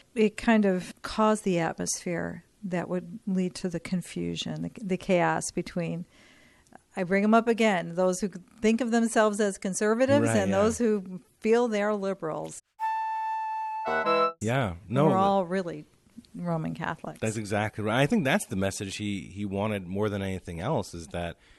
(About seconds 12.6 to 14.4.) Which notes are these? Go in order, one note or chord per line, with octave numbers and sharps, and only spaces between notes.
A5
D#2 E5 F#5
E3 G#3 E6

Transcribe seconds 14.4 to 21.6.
Yeah, no, we're all really Roman Catholics. That's exactly right. I think that's the message he he wanted more than anything else is that